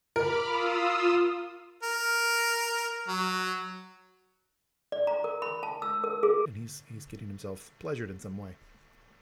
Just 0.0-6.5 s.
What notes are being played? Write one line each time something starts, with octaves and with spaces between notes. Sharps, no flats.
A#4 B5 D6 F6
F4 D#6 E6
A#4
F#3
D5
A#5
A#4
B5
A5
E6
A#4
G#4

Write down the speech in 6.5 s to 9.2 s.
and he's he's getting himself pleasured in some way.